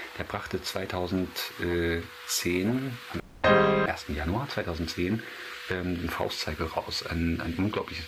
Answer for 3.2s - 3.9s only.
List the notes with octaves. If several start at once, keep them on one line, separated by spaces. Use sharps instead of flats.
G#1 G#2 G3 C5 D#5